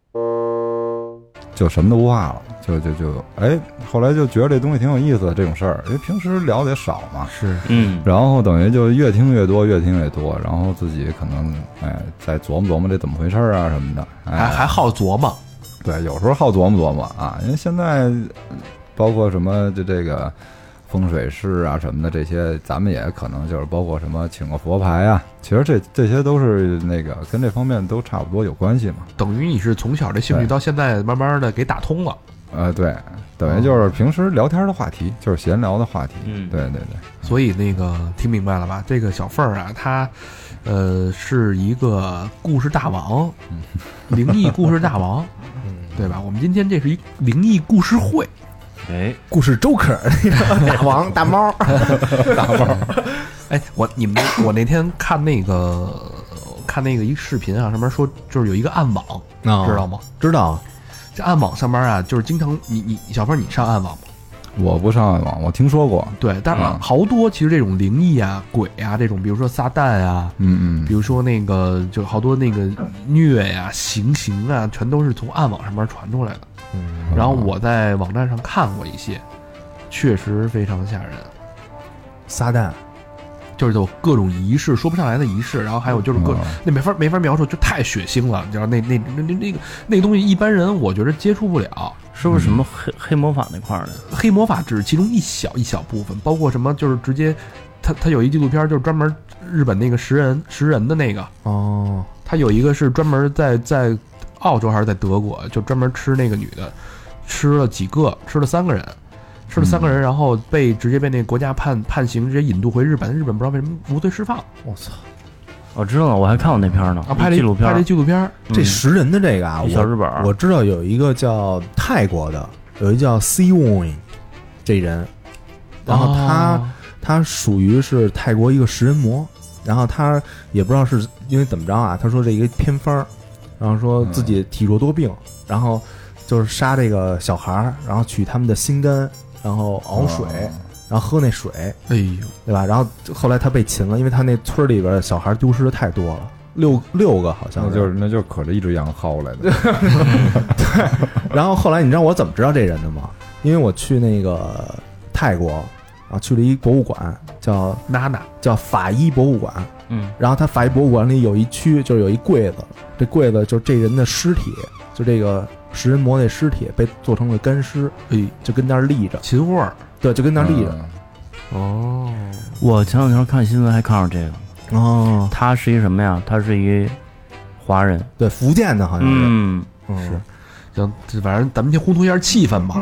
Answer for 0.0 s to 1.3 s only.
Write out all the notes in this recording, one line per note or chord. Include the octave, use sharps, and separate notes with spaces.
A#2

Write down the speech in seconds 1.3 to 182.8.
就什么都不怕了，就就就哎，后来就觉得这东西挺有意思的这种事儿，因为平时聊的也少嘛，是。嗯，然后等于就越听越多，越听越多，然后自己可能哎再琢磨琢磨这怎么回事儿啊什么的，哎、还还好琢磨，对，有时候好琢磨琢磨啊，因为现在包括什么就这个风水师啊什么的这些，咱们也可能就是包括什么请个佛牌啊，其实这这些都是那个跟这方面都差不多有关系嘛。等于你是从小这兴趣到现在慢慢的给打通了，呃，对，等于就是平时聊天的话题，就是闲聊的话题。嗯对对对，所以那个听明白了吧？这个小凤儿啊，她呃是一个故事大王，灵异故事大王，对吧？我们今天这是一灵异故事会，哎，故事 Joker 那 个大王大猫，哎，我你们我那天看那个看那个一视频啊，上面说就是有一个暗网，啊知道吗？知道，这暗网上面啊，就是经常你你小凤儿你上暗网吗？我不上暗网，我听说过。对，但是嗯好多其实这种灵异啊、鬼啊这种，比如说撒旦啊，嗯嗯比如说那个就好多那个虐呀、行刑啊，全都是从暗网上面传出来的。嗯。然后我在网站上看过一些，确实非常吓人，撒旦，就是有各种仪式说不上来的仪式，然后还有就是各嗯。那没法没法描述，就太血腥了，你知道那那那那那个那个东西一般人我觉得接触不了。是不是什么黑黑魔法那块儿的？黑魔法只是其中一小一小部分，包括什么就是直接，他他有一纪录片就是专门日本那个食人食人的那个，哦，他有一个是专门在在澳洲还是在德国，就专门吃那个女的，吃了几个，吃了三个人，吃了三个人，然后被直接被那个国家判判刑，直接引渡回日本，日本不知道为什么无罪释放。我操，我知道了，我还看过那片儿呢，啊，拍了纪录片儿。拍了，纪录片这食人的这个啊，一小日本。儿，我知道有一个叫泰国的，有一叫 Sea Won 这人，然后他、哦。他属于是泰国一个食人魔，然后他也不知道是因为怎么着啊，他说这一个偏方儿，然后说自己体弱多病，然后就是杀这个小孩儿，然后取他们的心肝，然后熬水，然后喝那水，哎呦，对吧？然后后来他被擒了，因为他那村里边小孩丢失的太多了，六六个好像那就是那就是可着一只羊薅来的。对然后后来你知道我怎么知道这人的吗？因为我去那个泰国啊，去了一博物馆，叫娜娜，叫法医博物馆。嗯，然后他法医博物馆里有一区，就是有一柜子，这柜子就是这人的尸体，就这个食人魔那尸体被做成了干尸，哎，就跟那儿立着，秦桧儿，对，就跟那儿立着。嗯。哦，我前两天看新闻还看到这个，哦，他是一什么呀？他是一华人，对，福建的好像是，嗯，嗯。是。行，这反正咱们先烘托一下气氛吧。